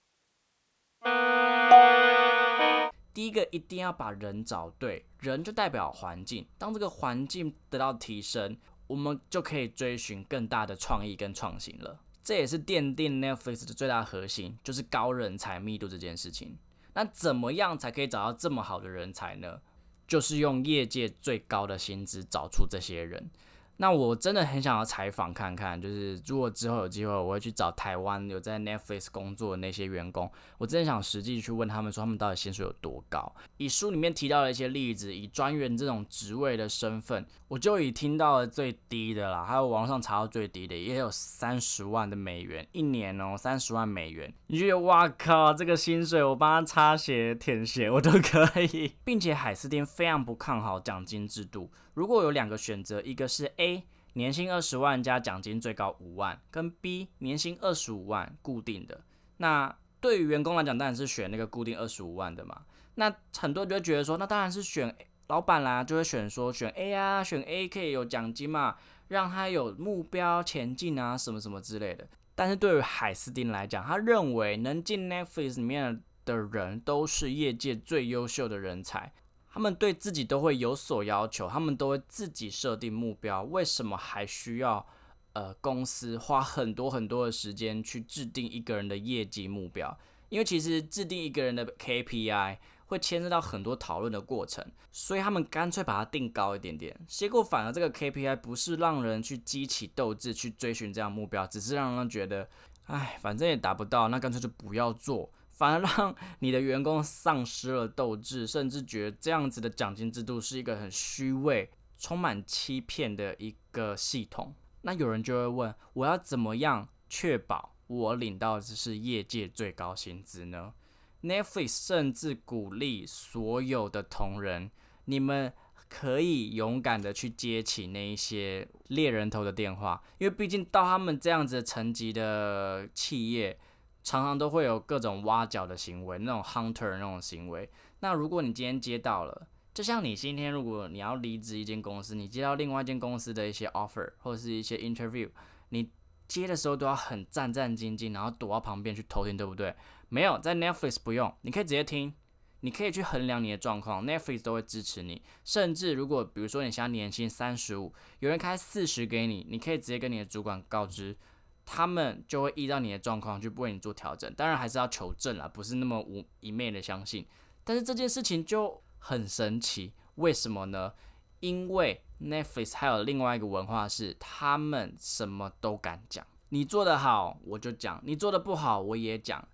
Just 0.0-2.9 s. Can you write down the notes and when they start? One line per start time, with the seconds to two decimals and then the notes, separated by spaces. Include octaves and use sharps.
1.04 A#3 B3
1.71 F#5
2.58 A#3 B3 D#4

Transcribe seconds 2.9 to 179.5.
第一个一定要把人找对，人就代表环境。当这个环境得到提升，我们就可以追寻更大的创意跟创新了。这也是奠定 Netflix 的最大核心，就是高人才密度这件事情。那怎么样才可以找到这么好的人才呢？就是用业界最高的薪资找出这些人。那我真的很想要采访看看，就是如果之后有机会，我会去找台湾有在 Netflix 工作的那些员工，我真的想实际去问他们，说他们到底薪水有多高。以书里面提到的一些例子，以专员这种职位的身份，我就已听到了最低的啦，还有网上查到最低的，也有三十万的美元一年哦，三十万美元。你觉得哇靠，这个薪水我帮他擦鞋舔鞋我都可以， 并且海思汀非常不看好奖金制度。如果有两个选择，一个是 A 年薪二十万加奖金最高五万，跟 B 年薪二十五万固定的。那对于员工来讲，当然是选那个固定二十五万的嘛。那很多人就会觉得说，那当然是选 老板啦，就会选说选 A 啊，选 A 可以有奖金嘛，让他有目标前进啊，什么什么之类的。但是对于海斯汀来讲，他认为能进 Netflix 里面的人都是业界最优秀的人才。他们对自己都会有所要求，他们都会自己设定目标。为什么还需要呃公司花很多很多的时间去制定一个人的业绩目标？因为其实制定一个人的 KPI 会牵涉到很多讨论的过程，所以他们干脆把它定高一点点。结果反而这个 KPI 不是让人去激起斗志去追寻这样目标，只是让人觉得，哎，反正也达不到，那干脆就不要做。反而让你的员工丧失了斗志，甚至觉得这样子的奖金制度是一个很虚伪、充满欺骗的一个系统。那有人就会问：我要怎么样确保我领到的是业界最高薪资呢？Netflix 甚至鼓励所有的同仁，你们可以勇敢的去接起那一些猎人头的电话，因为毕竟到他们这样子层级的企业。常常都会有各种挖角的行为，那种 hunter 那种行为。那如果你今天接到了，就像你今天如果你要离职一间公司，你接到另外一间公司的一些 offer 或者是一些 interview，你接的时候都要很战战兢兢，然后躲到旁边去偷听，对不对？没有，在 Netflix 不用，你可以直接听，你可以去衡量你的状况，Netflix 都会支持你。甚至如果比如说你现在年薪三十五，有人开四十给你，你可以直接跟你的主管告知。他们就会依照你的状况去为你做调整，当然还是要求证啊，不是那么无一昧的相信。但是这件事情就很神奇，为什么呢？因为 Netflix 还有另外一个文化是，他们什么都敢讲。你做得好，我就讲；你做的不好，我也讲。